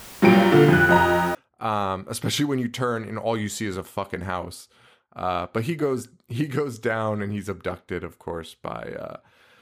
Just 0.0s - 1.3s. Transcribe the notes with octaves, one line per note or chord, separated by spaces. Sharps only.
G2 A#2 F#3 G4 D7
A#2 D3 F4
F2 F#6
F2 D#5 A#5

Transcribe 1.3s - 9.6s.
um, especially when you turn and all you see is a fucking house. Uh, but he goes he goes down and he's abducted, of course, by uh,